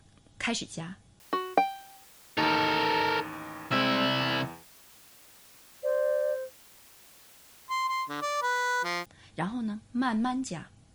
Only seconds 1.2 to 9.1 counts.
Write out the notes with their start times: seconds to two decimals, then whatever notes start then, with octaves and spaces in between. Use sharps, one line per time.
1.33 F#4
1.57 G5
2.38 A1 D#2 D#4 A4 A#4
3.72 C2 G#3 C4 E4 E6
4.20 E2
5.83 C5 D5
7.70 C6
7.89 C6
8.09 D3
8.22 D5
8.42 B4
8.84 F3